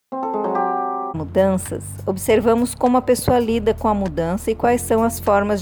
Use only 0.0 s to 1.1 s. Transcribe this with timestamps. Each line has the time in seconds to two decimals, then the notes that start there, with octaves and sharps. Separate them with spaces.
0.12 C4
0.23 A4
0.33 G#3
0.44 F#3
0.55 G4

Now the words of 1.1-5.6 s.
mudanças, observamos como a pessoa lida com a mudança e quais são as formas